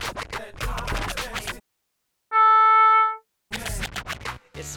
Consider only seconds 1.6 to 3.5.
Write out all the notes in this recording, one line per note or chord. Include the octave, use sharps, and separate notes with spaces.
A4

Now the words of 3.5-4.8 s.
gang. It's